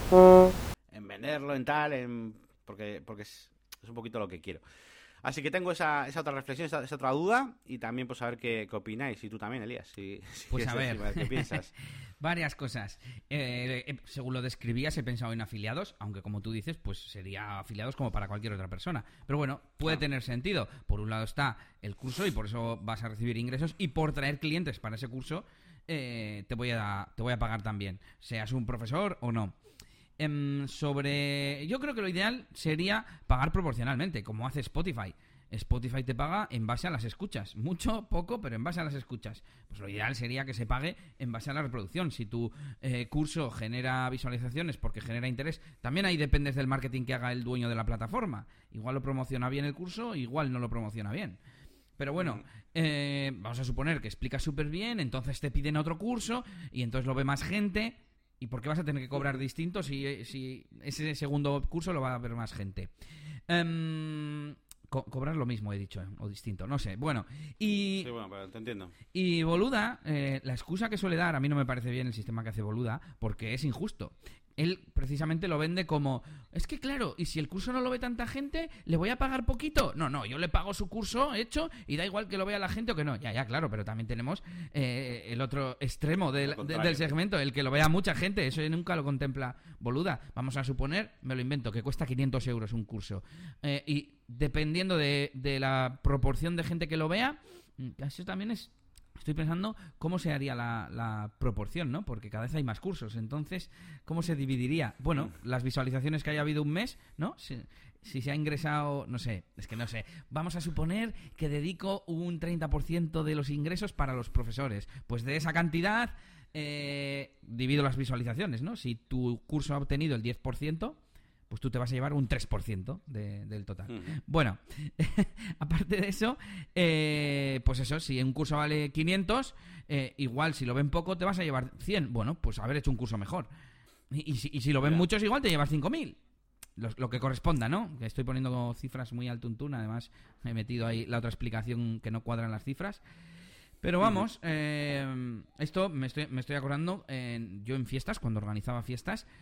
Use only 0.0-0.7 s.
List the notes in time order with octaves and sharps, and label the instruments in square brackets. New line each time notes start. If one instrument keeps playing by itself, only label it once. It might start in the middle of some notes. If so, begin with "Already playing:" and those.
[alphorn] F#3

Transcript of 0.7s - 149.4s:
en venderlo, en tal, en, porque, porque es, es un poquito lo que quiero. Así que tengo esa, esa otra reflexión, esa, esa otra duda, y también pues a ver qué, qué opináis, y tú también, Elías, si, si Pues a ver, decirme, ¿qué piensas? varias cosas. Eh, eh, según lo describías, he pensado en afiliados, aunque como tú dices, pues sería afiliados como para cualquier otra persona. Pero bueno, puede Claro. tener sentido. Por un lado está el curso y por eso vas a recibir ingresos y por traer clientes para ese curso eh, te voy a te voy a pagar también, seas un profesor o no. Em, sobre. Yo creo que lo ideal sería pagar proporcionalmente, como hace Spotify. Spotify te paga en base a las escuchas. Mucho, poco, pero en base a las escuchas. Pues lo ideal sería que se pague en base a la reproducción. Si tu eh, curso genera visualizaciones porque genera interés, también ahí dependes del marketing que haga el dueño de la plataforma. Igual lo promociona bien el curso, igual no lo promociona bien. Pero bueno, eh, vamos a suponer que explicas súper bien, entonces te piden otro curso y entonces lo ve más gente. ¿Y por qué vas a tener que cobrar distinto si, si ese segundo curso lo va a ver más gente? Em, co- cobrar lo mismo, he dicho, ¿eh? o distinto, no sé. Bueno, y, Sí, bueno, pero te entiendo. y Boluda, eh, la excusa que suele dar, a mí no me parece bien el sistema que hace Boluda, porque es injusto. Él precisamente lo vende como, es que claro, y si el curso no lo ve tanta gente, ¿le voy a pagar poquito? No, no, yo le pago su curso hecho y da igual que lo vea la gente o que no. Ya, ya, claro, pero también tenemos eh, el otro extremo del, del segmento, el que lo vea mucha gente, eso nunca lo contempla Boluda. Vamos a suponer, me lo invento, que cuesta 500 euros un curso. Y dependiendo de, de la proporción de gente que lo vea, mm, eso también es Estoy pensando cómo se haría la, la proporción, ¿no? Porque cada vez hay más cursos. Entonces, ¿cómo se dividiría? Bueno, las visualizaciones que haya habido un mes, ¿no? Si, si se ha ingresado, no sé, es que no sé. Vamos a suponer que dedico un 30% de los ingresos para los profesores. Pues de esa cantidad, eh, divido las visualizaciones, ¿no? Si tu curso ha obtenido el 10%, pues tú te vas a llevar un 3% de- del total. Bueno, aparte de eso, eh, pues eso, si un curso vale 500, eh, igual si lo ven poco te vas a llevar 100. Bueno, pues haber hecho un curso mejor. Y, y si, y si lo ven muchos, igual te llevas 5.000. Lo, lo que corresponda, ¿no? Que estoy poniendo cifras muy al tuntún, además he metido ahí la otra explicación que no cuadran las cifras. Pero vamos, eh, esto me estoy, me estoy acordando, en- yo en fiestas, cuando organizaba fiestas,